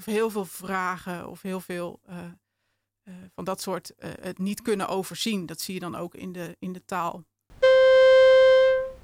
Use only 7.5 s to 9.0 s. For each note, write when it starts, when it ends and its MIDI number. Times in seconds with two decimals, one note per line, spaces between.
7.63 8.92 72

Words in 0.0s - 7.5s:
Of heel veel vragen of heel veel uh, van dat soort uh, het niet kunnen overzien. Dat zie je dan ook in de, in de taal